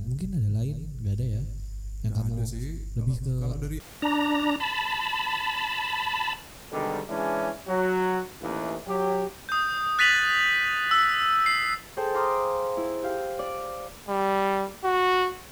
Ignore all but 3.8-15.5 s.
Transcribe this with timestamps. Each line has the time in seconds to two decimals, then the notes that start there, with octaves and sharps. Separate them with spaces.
4.02 D4 A#5
4.60 A5 B5
6.72 G#2 B2 D3 D#3 G3
7.08 C#3 E3 G#3 C#4 D4 E4
7.67 F#3 F#4
8.41 A1 D#2 E3
8.87 F#3 G4
9.49 D#6 G6
9.99 F#6 A6 B6 D#7 F7 F#7
10.91 E6
11.46 C7
11.97 G#4 A4 C5 G5
12.14 F5 A#5 C6 D6 D#6 F6
12.77 E4
13.03 G4 F5
13.39 D5
14.09 G3
14.84 F#4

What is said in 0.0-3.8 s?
mungkin ada lain? Nggak ada ya? Yang Nggak kamu ada sih. lebih Kalau- ke kalau dari